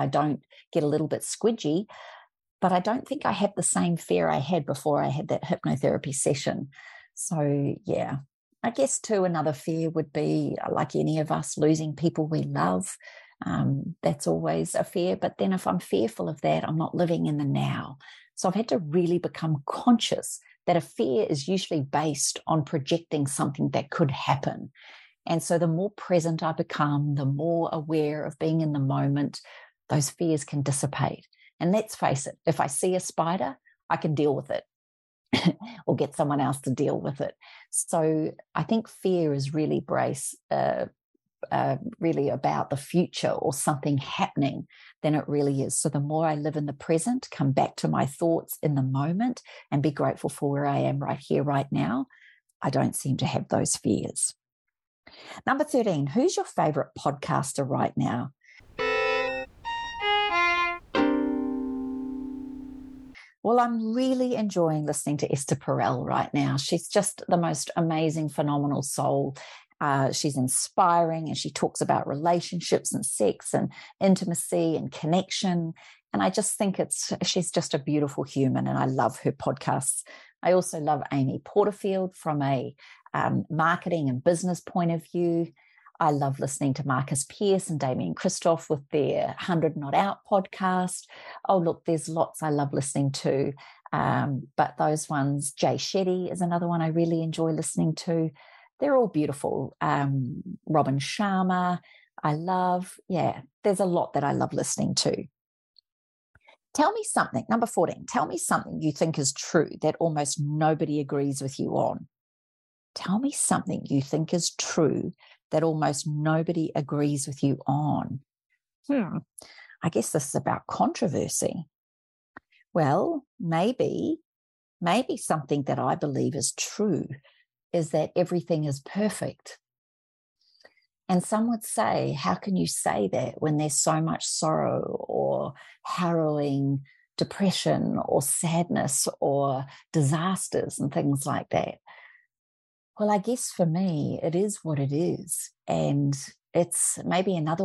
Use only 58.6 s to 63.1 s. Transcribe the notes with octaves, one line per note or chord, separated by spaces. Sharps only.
C3 A4 B4 F#5 A#6 E7
A#5
G#4
F4
C4 D4 G4 A#4 C5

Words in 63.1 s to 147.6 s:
Well, I'm really enjoying listening to Esther Perel right now. She's just the most amazing, phenomenal soul. Uh, she's inspiring and she talks about relationships and sex and intimacy and connection. And I just think it's, she's just a beautiful human and I love her podcasts. I also love Amy Porterfield from a um, marketing and business point of view. I love listening to Marcus Pearce and Damian Kristof with their 100 Not Out podcast. Oh, look, there's lots I love listening to. Um, but those ones, Jay Shetty is another one I really enjoy listening to. They're all beautiful. Um, Robin Sharma, I love. Yeah, there's a lot that I love listening to. Tell me something, number 14, tell me something you think is true that almost nobody agrees with you on. Tell me something you think is true that almost nobody agrees with you on. Hmm, I guess this is about controversy. Well, maybe, maybe something that I believe is true is that everything is perfect. And some would say, how can you say that when there's so much sorrow or harrowing depression or sadness or disasters and things like that? Well, I guess for me, it is what it is. And it's maybe another